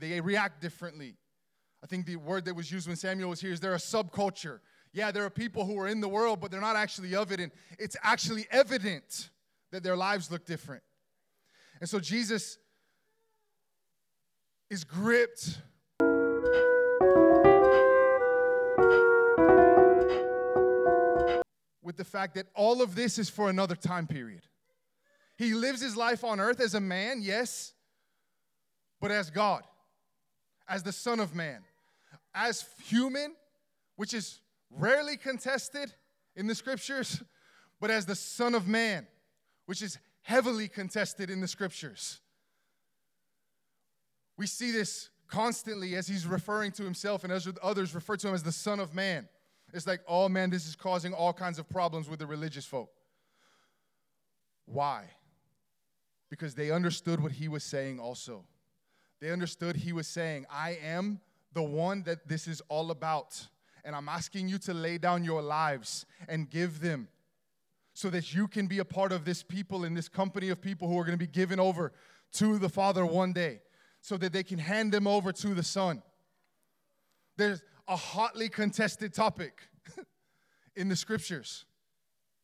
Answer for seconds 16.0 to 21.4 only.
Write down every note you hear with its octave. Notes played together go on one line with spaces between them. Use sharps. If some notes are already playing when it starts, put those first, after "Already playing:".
Already playing: C#4 E4 A#4
B4
F#4 C#5
E4
F4
G4
C5
B4
F#4 A#4
E4 B4
F#4
F4
F#4
B4
F#4
F4
F4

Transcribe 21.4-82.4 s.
with the fact that all of this is for another time period. He lives his life on earth as a man, yes, but as God, as the Son of Man, as human, which is rarely contested in the scriptures, but as the Son of Man, which is heavily contested in the scriptures. We see this constantly as he's referring to himself and as others refer to him as the Son of Man. It's like, oh man, this is causing all kinds of problems with the religious folk. Why? Because they understood what he was saying also. They understood he was saying, I am the one that this is all about. And I'm asking you to lay down your lives and give them so that you can be a part of this people in this company of people who are going to be given over to the Father one day so that they can hand them over to the Son. There's a hotly contested topic in the scriptures.